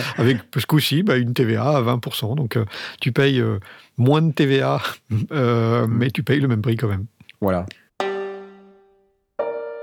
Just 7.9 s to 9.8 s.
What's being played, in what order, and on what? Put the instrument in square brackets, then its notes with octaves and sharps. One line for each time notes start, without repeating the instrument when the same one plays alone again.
[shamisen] G3
[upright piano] A#4 D5